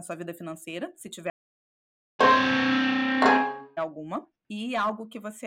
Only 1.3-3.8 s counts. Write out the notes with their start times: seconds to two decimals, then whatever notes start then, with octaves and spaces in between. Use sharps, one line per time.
2.20 C4 C5 C#5
3.22 C#3 G#4